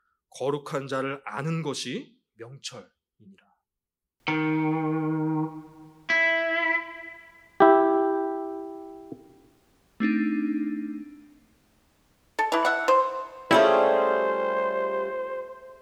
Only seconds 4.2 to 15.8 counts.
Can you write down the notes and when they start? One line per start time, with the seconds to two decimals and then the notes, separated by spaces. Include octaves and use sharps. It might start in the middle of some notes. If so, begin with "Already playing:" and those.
4.28 D#3
6.10 E4
7.60 E4 G4
10.00 A3 C4 D4 D#4
12.39 A4
12.52 E3 E4
12.65 E5 F#5
12.88 C5
13.51 G3 A3 C#4 E4 F4 G#4 C5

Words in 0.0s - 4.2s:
거룩한 자를 아는 것이 명철이니라.